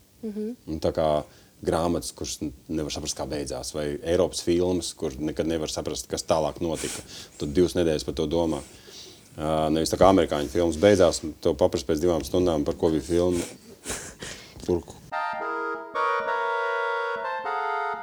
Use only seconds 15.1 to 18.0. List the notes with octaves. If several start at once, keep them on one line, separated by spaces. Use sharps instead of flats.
D#5 F5 G5 A5 A#5
E4 G#4 A#4
A#4 B4 C#5 D#5 C#6 D6
A#4 B4 C#5 E5 A#5
C5 A5
G#4 A4 F5 F#5 A#5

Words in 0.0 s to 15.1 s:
Mm -hmm. Un tā kā grāmatas, kuras nevar saprast, kā beidzās, vai Eiropas filmas, kur nekad nevar saprast, kas tālāk notika. Tad divas nedēļas par to domā. Nevis tā kā amerikāņu filmas beidzās, un to paprast pēc divām stundām, par ko bija filma. Tur